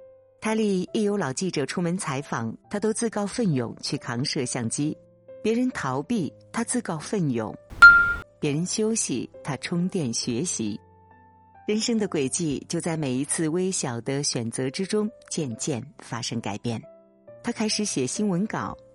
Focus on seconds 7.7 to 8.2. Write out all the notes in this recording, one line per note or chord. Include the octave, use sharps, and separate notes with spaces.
F6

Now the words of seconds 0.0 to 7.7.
台里一有老记者出门采访，他都自告奋勇去扛摄像机；别人逃避，他自告奋勇。